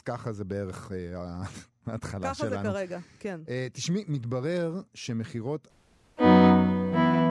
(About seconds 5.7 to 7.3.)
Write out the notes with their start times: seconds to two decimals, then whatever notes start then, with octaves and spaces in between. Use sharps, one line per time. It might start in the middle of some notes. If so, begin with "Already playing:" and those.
6.19 F#2 F#3 B3 D#4
6.91 E3 B3 E4 B4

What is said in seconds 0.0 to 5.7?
ככה זה בערך ההתחלה שלנו. ככה זה כרגע, כן. תשמעי, מתברר שמכירות